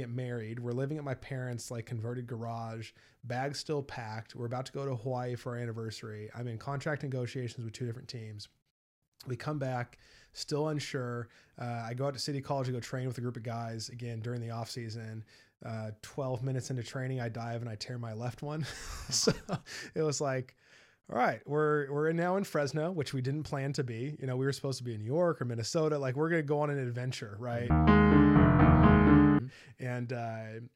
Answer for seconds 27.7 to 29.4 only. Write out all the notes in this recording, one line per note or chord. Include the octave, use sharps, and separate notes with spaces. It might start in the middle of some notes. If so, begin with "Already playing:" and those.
Already playing: D#2
G#3
D3
F1
D#2
G#3
D3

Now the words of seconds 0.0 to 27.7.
get married. We're living at my parents' like converted garage, bags still packed. We're about to go to Hawaii for our anniversary. I'm in contract negotiations with two different teams. We come back, still unsure. Uh, I go out to City College to go train with a group of guys again during the off season uh, 12 minutes into training, I dive and I tear my left one. so it was like, all right, we're we're now in Fresno, which we didn't plan to be. You know, we were supposed to be in New York or Minnesota. Like we're gonna go on an adventure, right?